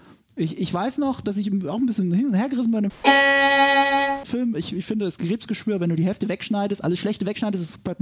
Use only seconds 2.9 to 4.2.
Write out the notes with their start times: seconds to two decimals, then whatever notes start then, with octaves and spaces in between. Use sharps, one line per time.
3.05 C#4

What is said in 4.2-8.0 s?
Film. Ich, ich finde das Krebsgeschwür, wenn du die Hälfte wegschneidest, alles Schlechte wegschneidest, es bleibt